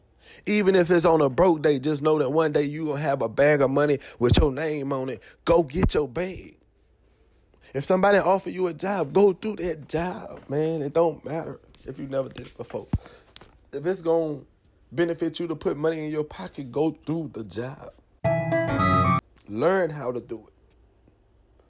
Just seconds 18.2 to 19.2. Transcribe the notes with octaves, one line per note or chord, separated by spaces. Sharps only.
B2 D#3 E3 E5 G#5
E4
G#1 B2 D#3 C#4
F#2 C#4 E5 D#6
C3 F3
C4 C#6 D6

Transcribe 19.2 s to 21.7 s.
Learn how to do it.